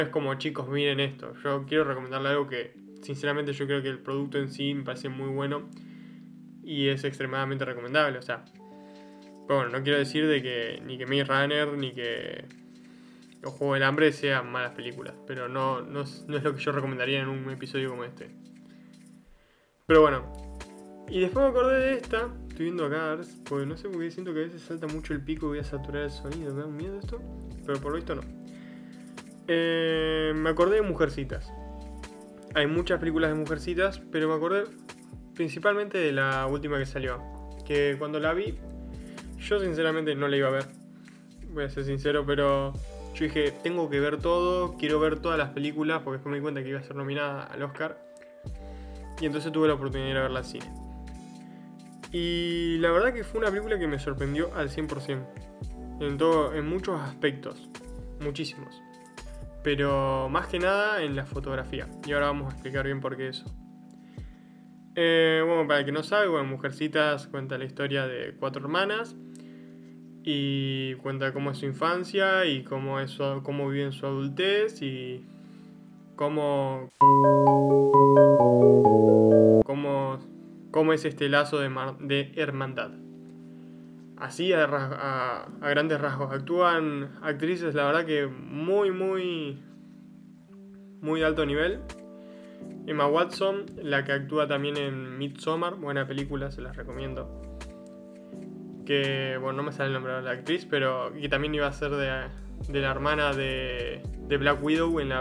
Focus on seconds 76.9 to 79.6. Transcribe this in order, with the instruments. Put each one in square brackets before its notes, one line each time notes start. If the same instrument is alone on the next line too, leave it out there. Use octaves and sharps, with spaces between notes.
[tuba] C#3 [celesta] B5
[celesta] D5
G#5
G#4
[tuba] C#3 [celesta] B5
[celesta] D5
[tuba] B2 [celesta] G#5
[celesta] G#4
[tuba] A2 [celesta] G#5
[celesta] B4
D5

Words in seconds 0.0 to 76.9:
es como chicos, miren esto. Yo quiero recomendarle algo que, sinceramente, yo creo que el producto en sí me parece muy bueno y es extremadamente recomendable. O sea, bueno, no quiero decir de que ni que Maze Runner ni que Los Juegos del Hambre sean malas películas, pero no, no, es lo que yo recomendaría en un episodio como este. Pero bueno, y después me acordé de esta, estoy viendo acá, porque no sé por qué siento que a veces salta mucho el pico y voy a saturar el sonido, ¿me da miedo esto? Pero por lo visto no. Eh, me acordé de Mujercitas. Hay muchas películas de Mujercitas, pero me acordé principalmente de la última que salió. Que cuando la vi yo sinceramente no la iba a ver. Voy a ser sincero, pero yo dije, tengo que ver todo, quiero ver todas las películas, porque después me di cuenta que iba a ser nominada al Oscar. Y entonces tuve la oportunidad de ir a verla al cine. Y la verdad que fue una película que me sorprendió al 100%. En, todo, en muchos aspectos. Muchísimos. Pero más que nada en la fotografía. Y ahora vamos a explicar bien por qué eso. Eh, bueno, para el que no sabe, bueno, Mujercitas cuenta la historia de cuatro hermanas y cuenta cómo es su infancia y cómo, es cómo vive en su adultez y cómo,